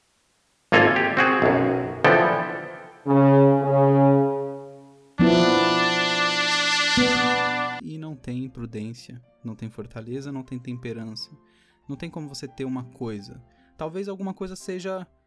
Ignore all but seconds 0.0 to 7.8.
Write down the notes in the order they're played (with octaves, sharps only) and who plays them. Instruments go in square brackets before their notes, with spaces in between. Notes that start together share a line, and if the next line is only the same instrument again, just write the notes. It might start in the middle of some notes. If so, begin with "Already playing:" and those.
[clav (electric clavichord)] G#1 A#3 F4 A4 G#5 A#5
G4
C4 F#4 G#4
B1 F#2
D3 E3 F3 B3 A4 G5
[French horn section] C#3
C#3
[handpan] F3 B3 E4 [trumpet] D4
[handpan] B3